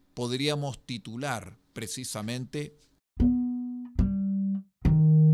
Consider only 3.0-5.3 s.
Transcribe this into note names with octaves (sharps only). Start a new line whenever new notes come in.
B3
G3
D#3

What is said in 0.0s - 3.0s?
podríamos titular precisamente